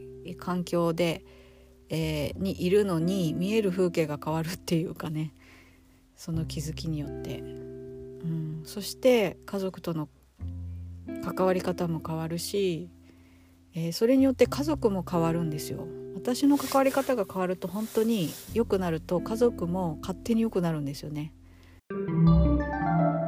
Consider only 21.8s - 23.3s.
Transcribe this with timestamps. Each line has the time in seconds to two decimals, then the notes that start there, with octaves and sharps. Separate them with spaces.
21.90 G3
22.08 E3
22.27 C2 D5
22.45 D4
22.60 D4 A5
22.73 G5
22.81 E3 F5
22.99 D4 E5